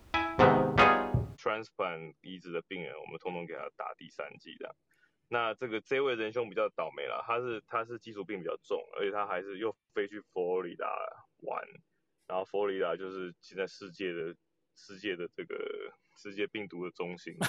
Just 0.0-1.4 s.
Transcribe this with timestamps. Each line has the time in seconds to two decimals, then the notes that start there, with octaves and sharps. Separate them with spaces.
0.14 E4 G#5
0.39 G#2 C3 D#3 B3
0.78 G3 B3 D#4 F4 G#4 C#5